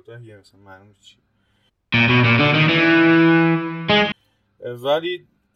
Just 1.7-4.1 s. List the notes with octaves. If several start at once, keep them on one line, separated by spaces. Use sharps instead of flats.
A#2
B2
A#2
D3
D#3
E3
G#3